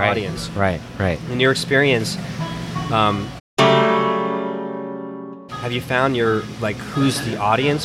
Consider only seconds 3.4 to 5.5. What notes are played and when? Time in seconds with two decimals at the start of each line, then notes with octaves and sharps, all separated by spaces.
3.58 C#3 F#3 G3 A3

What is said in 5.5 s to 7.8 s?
have you found your like who's the audience